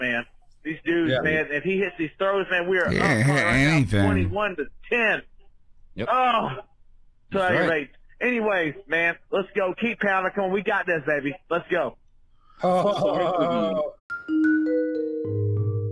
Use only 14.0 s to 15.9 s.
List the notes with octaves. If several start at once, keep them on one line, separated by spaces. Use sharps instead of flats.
F6
D#4
F#6
B4
A#4
G#2
A#2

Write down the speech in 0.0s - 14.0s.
man. These dudes, Yeah. man, if he hits these throws, man, we are Yeah, up hit right now, anything. 21 to 10. Yep. Oh, so That's right. Aggravates. Anyways, man, let's go. Keep pounding. Come on, we got this, baby. Let's go. Oh,